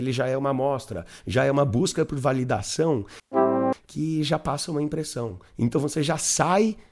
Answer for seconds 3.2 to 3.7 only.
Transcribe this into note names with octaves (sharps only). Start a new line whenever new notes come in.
A2 G3 C4 E4 G4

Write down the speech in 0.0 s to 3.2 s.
ele já é uma amostra, já é uma busca por validação